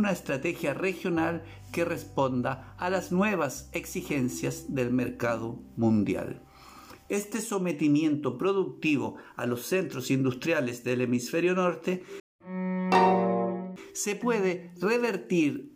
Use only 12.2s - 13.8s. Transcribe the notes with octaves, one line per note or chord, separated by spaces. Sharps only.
F#3
A#2 F#4 G4 A#5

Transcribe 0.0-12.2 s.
una estrategia regional que responda a las nuevas exigencias del mercado mundial. Este sometimiento productivo a los centros industriales del hemisferio norte